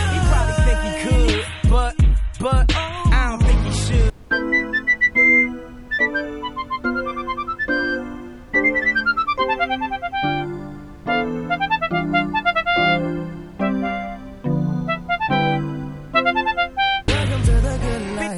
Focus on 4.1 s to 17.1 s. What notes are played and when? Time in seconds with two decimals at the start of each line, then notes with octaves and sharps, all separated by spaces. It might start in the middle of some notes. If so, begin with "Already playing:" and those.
4.31 A3 C4 E4 B4 G6
4.52 B6
4.73 A6
4.87 B6
5.01 B6
5.15 B3 E4 B4 C7
5.91 A6
5.99 B3 D4 A4 D5 B6
6.14 G6
6.42 B5
6.56 C6
6.70 C6
6.84 B3 F4 C5 F6
6.94 F6
7.05 D6
7.16 D6
7.26 C6
7.37 D6
7.47 E6
7.58 A6
7.68 B3 D4 F4 C5 G6
8.53 A3 D4 G4 C5 B6
8.63 C7
8.74 B6
8.81 A6
8.85 B6
8.95 G6
9.05 F6
9.16 E6
9.27 D6
9.38 C4 G4 C5 C6
9.48 A5
9.58 F5
9.69 G5
9.80 A5
9.90 G5
10.01 F5
10.12 G5
10.23 D3 G3 D4 F4
11.06 E3 B3 D4 A4 C5 F5
11.49 F5
11.59 G5
11.69 A5
11.80 E5
11.91 E3 G3 D4 F4 F5
12.12 F5
12.33 A5
12.44 F5
12.54 E5
12.65 F5
12.76 E3 G3 D4 F4 C5
13.59 G3 C4 G4 D5 E5
13.81 F5
14.44 D3 F3 B3
14.87 E5
15.08 F5
15.19 A5
15.29 D3 G3 C4 E4 B4 G5
16.13 C4 F4 C5 E5
16.24 F5
16.35 A5
16.45 A5
16.56 F5
16.77 G5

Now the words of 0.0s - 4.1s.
He probably think he could, but, but, I don't think he should.